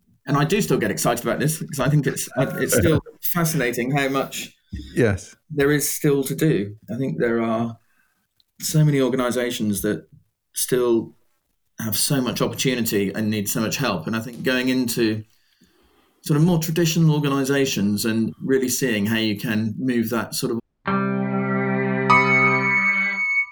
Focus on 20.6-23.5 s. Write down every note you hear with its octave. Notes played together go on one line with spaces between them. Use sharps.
C3 G3
B5 D6 D#6 C#7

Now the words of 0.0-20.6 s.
and I do still get excited about this because I think it's it's still fascinating how much yes there is still to do. I think there are so many organisations that still have so much opportunity and need so much help, and I think going into sort of more traditional organizations and really seeing how you can move that sort of